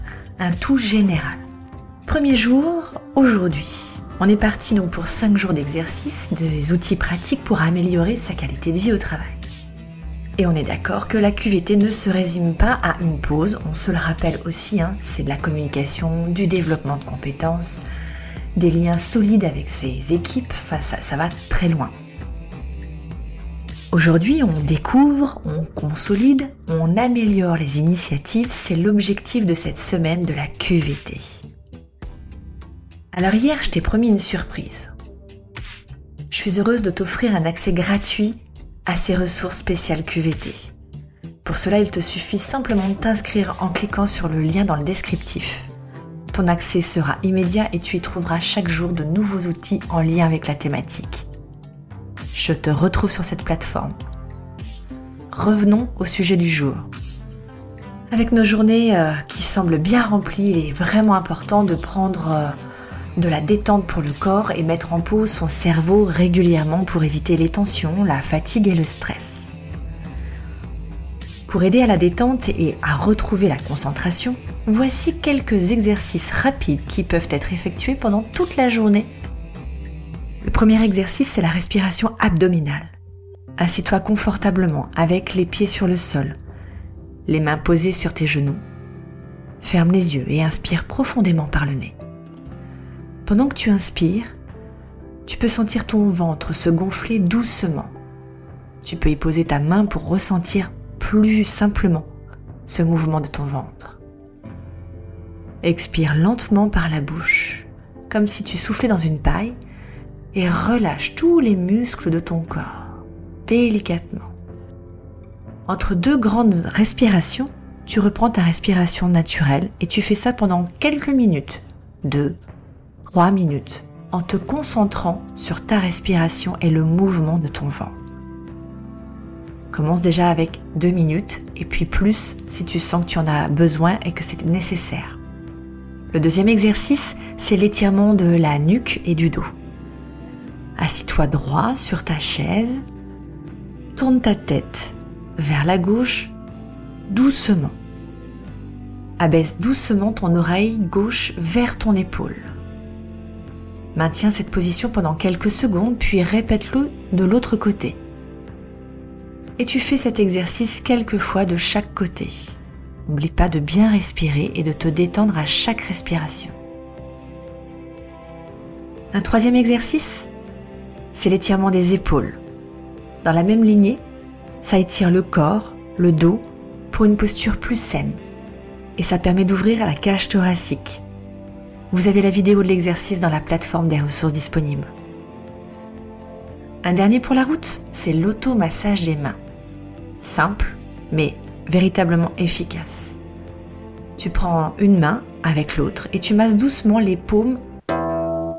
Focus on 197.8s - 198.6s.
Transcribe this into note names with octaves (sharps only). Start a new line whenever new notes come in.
E2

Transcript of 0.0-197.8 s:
un, tout général. Premier jour, aujourd'hui. On est parti donc pour 5 jours d'exercice, des outils pratiques pour améliorer sa qualité de vie au travail. Et on est d'accord que la QVT ne se résume pas à une pause, on se le rappelle aussi, hein, c'est de la communication, du développement de compétences, des liens solides avec ses équipes, ça va très loin. Aujourd'hui, on découvre, on consolide, on améliore les initiatives, c'est l'objectif de cette semaine de la QVT. Alors hier, je t'ai promis une surprise. Je suis heureuse de t'offrir un accès gratuit à ces ressources spéciales QVT. Pour cela, il te suffit simplement de t'inscrire en cliquant sur le lien dans le descriptif. Ton accès sera immédiat et tu y trouveras chaque jour de nouveaux outils en lien avec la thématique. Je te retrouve sur cette plateforme. Revenons au sujet du jour. Avec nos journées euh, qui semblent bien remplies, il est vraiment important de prendre euh, de la détente pour le corps et mettre en pause son cerveau régulièrement pour éviter les tensions, la fatigue et le stress. Pour aider à la détente et à retrouver la concentration, voici quelques exercices rapides qui peuvent être effectués pendant toute la journée. Le premier exercice, c'est la respiration abdominale. Assis-toi confortablement avec les pieds sur le sol, les mains posées sur tes genoux. Ferme les yeux et inspire profondément par le nez. Pendant que tu inspires, tu peux sentir ton ventre se gonfler doucement. Tu peux y poser ta main pour ressentir plus simplement ce mouvement de ton ventre. Expire lentement par la bouche, comme si tu soufflais dans une paille, et relâche tous les muscles de ton corps, délicatement. Entre deux grandes respirations, tu reprends ta respiration naturelle et tu fais ça pendant quelques minutes, deux, trois minutes, en te concentrant sur ta respiration et le mouvement de ton ventre. Commence déjà avec deux minutes et puis plus si tu sens que tu en as besoin et que c'est nécessaire. Le deuxième exercice, c'est l'étirement de la nuque et du dos. Assis-toi droit sur ta chaise, tourne ta tête vers la gauche doucement. Abaisse doucement ton oreille gauche vers ton épaule. Maintiens cette position pendant quelques secondes, puis répète-le de l'autre côté et tu fais cet exercice quelques fois de chaque côté. N'oublie pas de bien respirer et de te détendre à chaque respiration. Un troisième exercice, c'est l'étirement des épaules. Dans la même lignée, ça étire le corps, le dos, pour une posture plus saine. Et ça permet d'ouvrir la cage thoracique. Vous avez la vidéo de l'exercice dans la plateforme des ressources disponibles. Un dernier pour la route, c'est l'automassage des mains. Simple, mais véritablement efficace. Tu prends une main avec l'autre et tu masses doucement les paumes